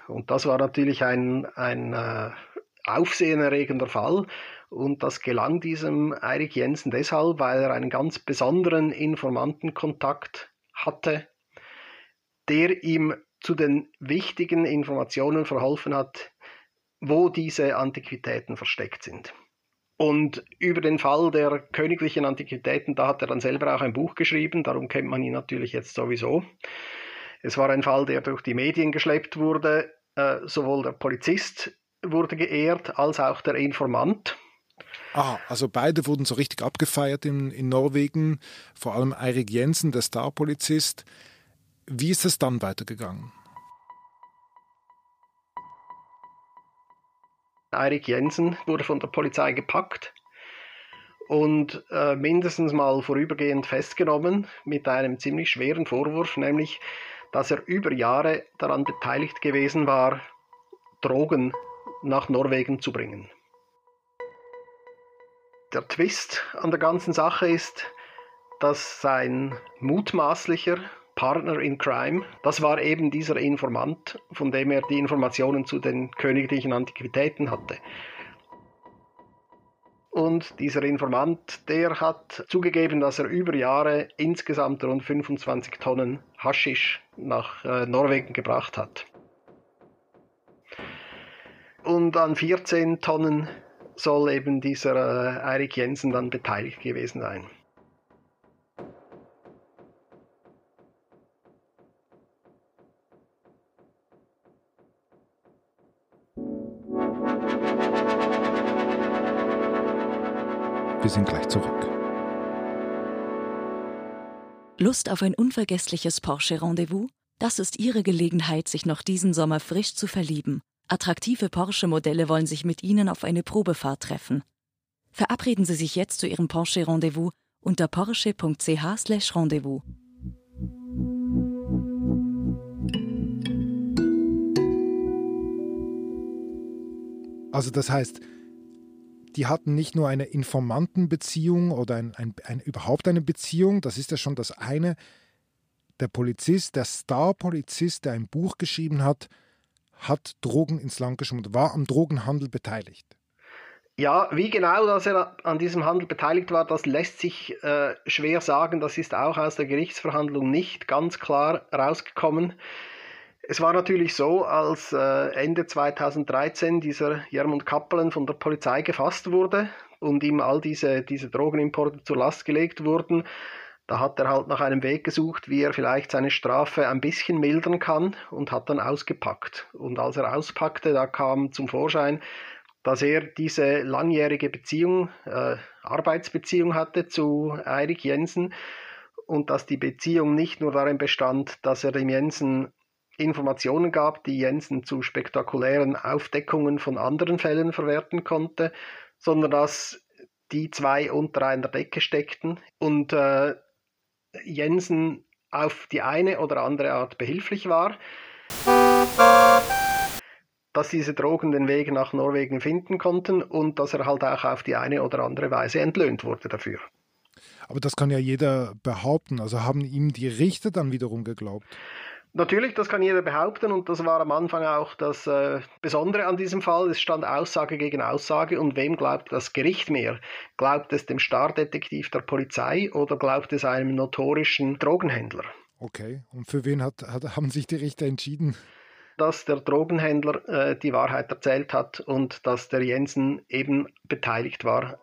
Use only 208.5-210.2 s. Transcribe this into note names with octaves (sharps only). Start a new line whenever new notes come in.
B3 G4
A#3 C5 C#5 D6 F6
G5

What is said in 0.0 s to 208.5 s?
Und das war natürlich ein, ein äh, aufsehenerregender Fall. Und das gelang diesem Eirik Jensen deshalb, weil er einen ganz besonderen Informantenkontakt hatte der ihm zu den wichtigen Informationen verholfen hat, wo diese Antiquitäten versteckt sind. Und über den Fall der königlichen Antiquitäten, da hat er dann selber auch ein Buch geschrieben, darum kennt man ihn natürlich jetzt sowieso. Es war ein Fall, der durch die Medien geschleppt wurde, äh, sowohl der Polizist wurde geehrt, als auch der Informant. Ah, also beide wurden so richtig abgefeiert in, in Norwegen, vor allem Eirik Jensen, der Starpolizist, wie ist es dann weitergegangen? Eirik Jensen wurde von der Polizei gepackt und äh, mindestens mal vorübergehend festgenommen mit einem ziemlich schweren Vorwurf, nämlich, dass er über Jahre daran beteiligt gewesen war, Drogen nach Norwegen zu bringen. Der Twist an der ganzen Sache ist, dass sein mutmaßlicher Partner in Crime, das war eben dieser Informant, von dem er die Informationen zu den königlichen Antiquitäten hatte. Und dieser Informant, der hat zugegeben, dass er über Jahre insgesamt rund 25 Tonnen Haschisch nach äh, Norwegen gebracht hat. Und an 14 Tonnen soll eben dieser äh, Eirik Jensen dann beteiligt gewesen sein. Wir sind gleich zurück. Lust auf ein unvergessliches Porsche-Rendezvous? Das ist Ihre Gelegenheit, sich noch diesen Sommer frisch zu verlieben. Attraktive Porsche-Modelle wollen sich mit Ihnen auf eine Probefahrt treffen. Verabreden Sie sich jetzt zu Ihrem Porsche-Rendezvous unter porsche.ch/rendezvous. Also das heißt, die hatten nicht nur eine Informantenbeziehung oder ein, ein, ein, überhaupt eine Beziehung, das ist ja schon das eine. Der Polizist, der Star-Polizist, der ein Buch geschrieben hat, hat Drogen ins Land geschummelt, war am Drogenhandel beteiligt. Ja, wie genau dass er an diesem Handel beteiligt war, das lässt sich äh, schwer sagen. Das ist auch aus der Gerichtsverhandlung nicht ganz klar rausgekommen. Es war natürlich so, als äh, Ende 2013 dieser Jermund Kappelen von der Polizei gefasst wurde und ihm all diese, diese Drogenimporte zur Last gelegt wurden, da hat er halt nach einem Weg gesucht, wie er vielleicht seine Strafe ein bisschen mildern kann und hat dann ausgepackt. Und als er auspackte, da kam zum Vorschein, dass er diese langjährige Beziehung, äh, Arbeitsbeziehung hatte zu Eirik Jensen und dass die Beziehung nicht nur darin bestand, dass er dem Jensen Informationen gab, die Jensen zu spektakulären Aufdeckungen von anderen Fällen verwerten konnte, sondern dass die zwei unter einer Decke steckten und äh, Jensen auf die eine oder andere Art behilflich war,